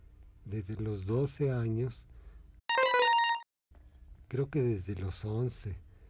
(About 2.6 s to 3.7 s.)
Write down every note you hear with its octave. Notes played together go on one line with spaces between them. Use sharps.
A#5
C5
B5
B4
A#5